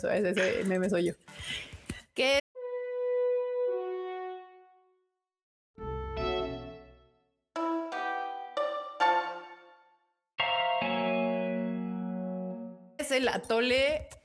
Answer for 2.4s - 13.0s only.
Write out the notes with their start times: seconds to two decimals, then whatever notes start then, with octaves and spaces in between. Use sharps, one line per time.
2.57 B4
3.68 F#4
5.78 C2 F#2 A4
6.17 B1 E3 C#4 F#4 E5
7.56 E4
7.92 B3 G4
8.57 D5
9.00 F3 F5 A5 C#6
10.40 C5 E5 F5 A#5 C#6
10.81 F#3 A#3 C#5 E5 G#5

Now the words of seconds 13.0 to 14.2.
es el atole